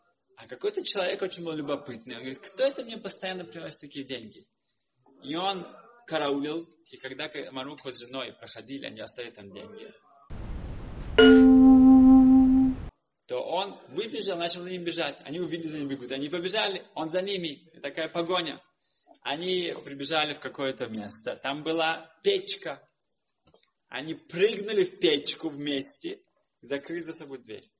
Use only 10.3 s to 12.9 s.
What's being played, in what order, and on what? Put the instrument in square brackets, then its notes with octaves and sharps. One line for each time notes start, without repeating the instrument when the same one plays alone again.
[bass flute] C4 [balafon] A4